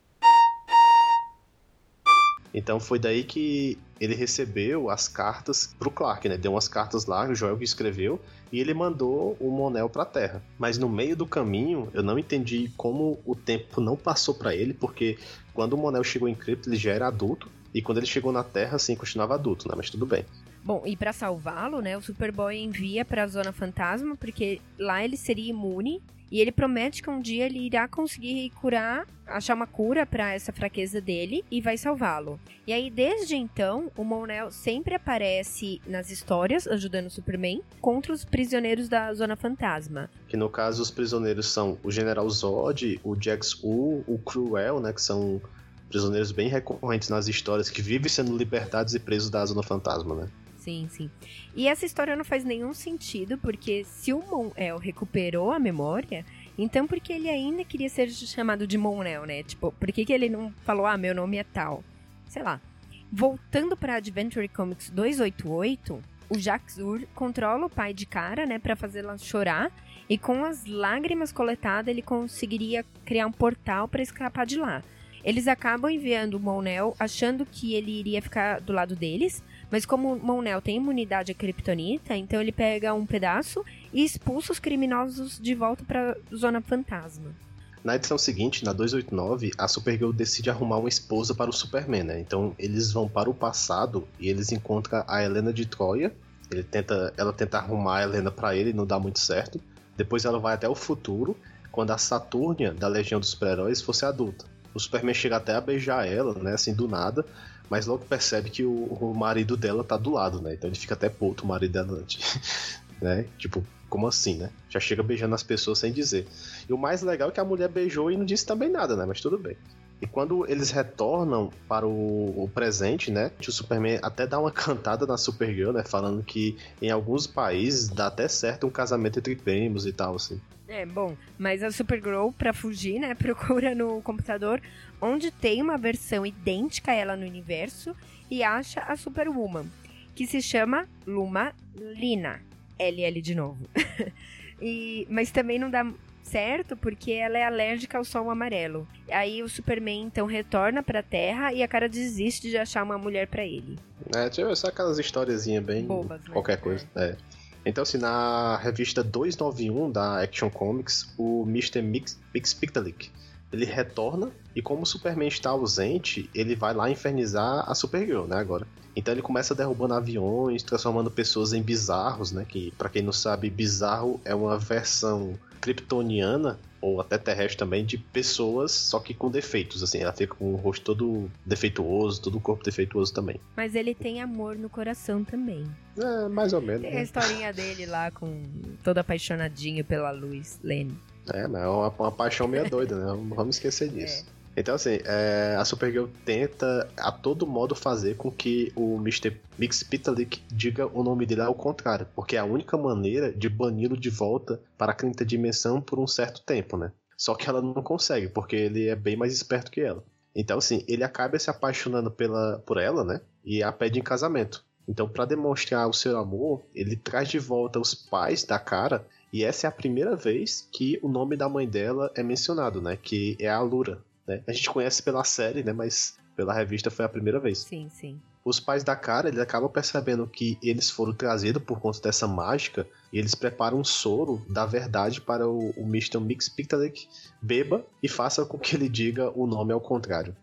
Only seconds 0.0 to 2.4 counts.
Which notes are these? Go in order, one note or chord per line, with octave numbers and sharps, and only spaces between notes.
A#5
A#5
D6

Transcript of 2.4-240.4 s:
Então foi daí que ele recebeu as cartas pro Clark, né? Deu umas cartas lá, o Joel que escreveu, e ele mandou o Monel pra Terra. Mas no meio do caminho, eu não entendi como o tempo não passou para ele, porque quando o Monel chegou em Krypton, ele já era adulto, e quando ele chegou na Terra, assim, continuava adulto, né? Mas tudo bem. Bom, e para salvá-lo, né, o Superboy envia para a Zona Fantasma, porque lá ele seria imune e ele promete que um dia ele irá conseguir curar, achar uma cura para essa fraqueza dele e vai salvá-lo. E aí, desde então, o Monel sempre aparece nas histórias ajudando o Superman contra os prisioneiros da Zona Fantasma. Que no caso, os prisioneiros são o General Zod, o Jax U, o Cruel, né? Que são prisioneiros bem recorrentes nas histórias que vivem sendo libertados e presos da Zona Fantasma, né? Sim, sim. E essa história não faz nenhum sentido, porque se o Mon-El recuperou a memória, então por que ele ainda queria ser chamado de Mon-El, né? Tipo, por que, que ele não falou, ah, meu nome é tal? Sei lá. Voltando para Adventure Comics 288, o Ur controla o pai de cara, né, para fazê-la chorar, e com as lágrimas coletadas ele conseguiria criar um portal para escapar de lá. Eles acabam enviando o Monel achando que ele iria ficar do lado deles, mas como o Monel tem imunidade à kryptonita, então ele pega um pedaço e expulsa os criminosos de volta para zona fantasma. Na edição seguinte, na 289, a Supergirl decide arrumar uma esposa para o Superman, né? Então eles vão para o passado e eles encontram a Helena de Troia. Ele tenta, ela tenta arrumar a Helena para ele, não dá muito certo. Depois ela vai até o futuro, quando a Saturnia da Legião dos Super-Heróis fosse adulta. O Superman chega até a beijar ela, né, assim do nada, mas logo percebe que o, o marido dela tá do lado, né? Então ele fica até puto, o marido dela né? Tipo, como assim, né? Já chega beijando as pessoas sem dizer. E o mais legal é que a mulher beijou e não disse também nada, né? Mas tudo bem. E quando eles retornam para o, o, presente, né? O Superman até dá uma cantada na Supergirl, né? Falando que em alguns países dá até certo um casamento entre primos e tal, assim. É, bom, mas a Supergirl, pra fugir, né? Procura no computador onde tem uma versão idêntica a ela no universo e acha a Superwoman, que se chama Luma Lina. LL de novo. e, mas também não dá certo porque ela é alérgica ao sol amarelo. Aí o Superman então retorna pra Terra e a cara desiste de achar uma mulher para ele. É, tipo, só aquelas historiazinhas bem Bobas, né? qualquer coisa. É. é. Então, assim, na revista 291 da Action Comics, o Mr. Mix, Mix Pictalic, ele retorna e como o Superman está ausente, ele vai lá infernizar a Supergirl, né, agora. Então ele começa derrubando aviões, transformando pessoas em bizarros, né? Que para quem não sabe, bizarro é uma versão kryptoniana ou até terrestre também de pessoas, só que com defeitos, assim, ela fica com o rosto todo defeituoso, todo o corpo defeituoso também. Mas ele tem amor no coração também. É, mais ou menos. Tem né? a historinha dele lá com todo apaixonadinho pela Luz Lane. É, mas é uma, uma paixão meio doida, né? Vamos esquecer disso. É. Então, assim, é, a Supergirl tenta a todo modo fazer com que o Mr. Mix Pitalik diga o nome dele ao contrário, porque é a única maneira de bani-lo de volta para a quinta dimensão por um certo tempo, né? Só que ela não consegue, porque ele é bem mais esperto que ela. Então, assim, ele acaba se apaixonando pela, por ela, né? E a pede em casamento. Então, para demonstrar o seu amor, ele traz de volta os pais da cara, e essa é a primeira vez que o nome da mãe dela é mencionado, né? Que é a Lura. Né? A gente conhece pela série, né? Mas pela revista foi a primeira vez. Sim, sim. Os pais da cara, eles acabam percebendo que eles foram trazidos por conta dessa mágica e eles preparam um soro da verdade para o, o Mr. Mix Pictalic beba e faça com que ele diga o nome ao contrário.